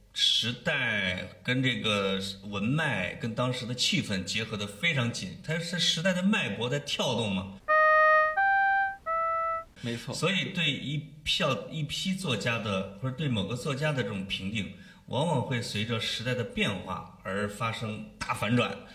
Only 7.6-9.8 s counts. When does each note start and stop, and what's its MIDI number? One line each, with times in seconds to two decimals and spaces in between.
7.69 8.32 75
8.37 8.92 79
9.07 9.58 76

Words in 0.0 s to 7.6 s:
时代跟这个文脉跟当时的气氛结合的非常紧，它是时代的脉搏在跳动嘛？